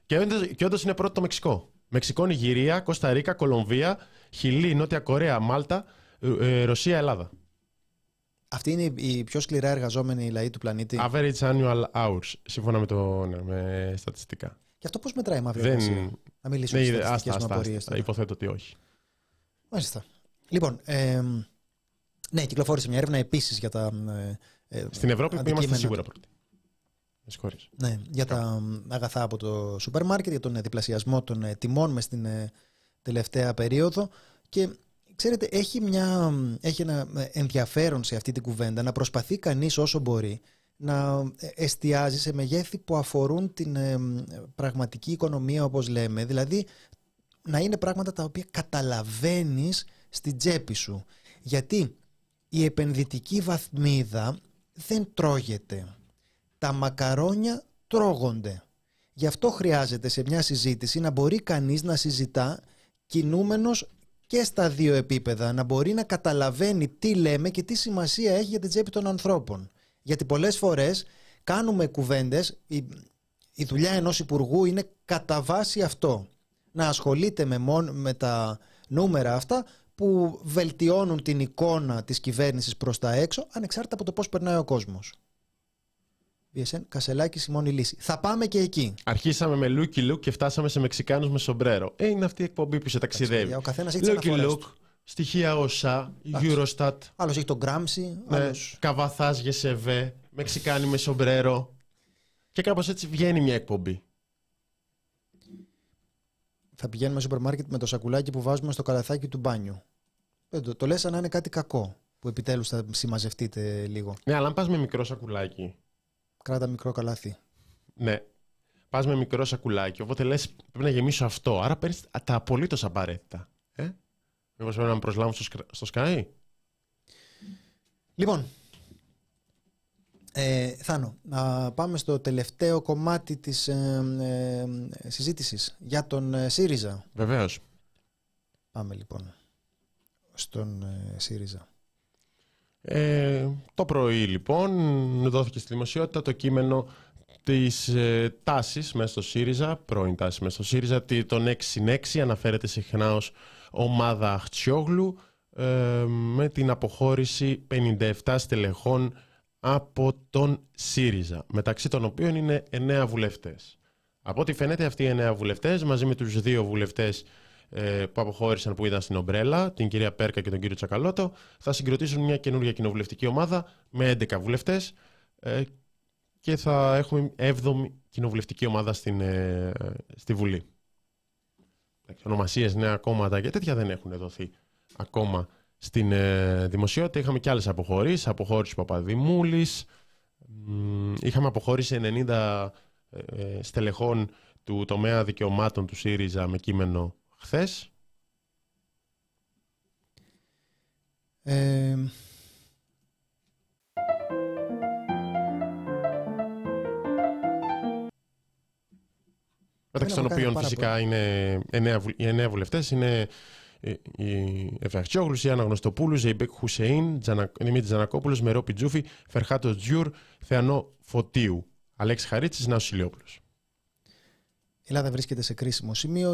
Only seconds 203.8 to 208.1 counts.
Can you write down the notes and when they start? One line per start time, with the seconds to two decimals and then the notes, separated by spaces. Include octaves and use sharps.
203.97 F5
204.09 E5
204.20 D5
204.30 E3 C5
204.57 D5
204.69 A#3
204.82 F5
205.08 F2 G5
205.34 F5
205.48 D4
205.61 E5
205.86 D3 C5
206.04 E5
206.12 D5
206.26 A3
206.39 E5
206.65 E2 C5
206.85 A#4
207.04 D4 C5
207.18 F5
207.23 E5
207.43 E3 F5
207.62 A5
207.69 G5
207.83 A#3